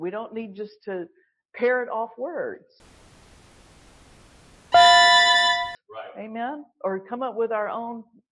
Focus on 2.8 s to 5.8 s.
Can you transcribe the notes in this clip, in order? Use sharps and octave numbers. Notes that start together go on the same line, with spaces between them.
F5 B5 A6